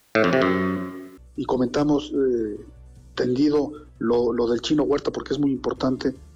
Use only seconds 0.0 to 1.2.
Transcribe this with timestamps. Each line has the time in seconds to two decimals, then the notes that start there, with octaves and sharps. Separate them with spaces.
0.15 A2
0.24 F2
0.33 C3
0.42 F#2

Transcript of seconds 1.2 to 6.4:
y comentamos eh, tendido lo, lo del chino Huerta porque es muy importante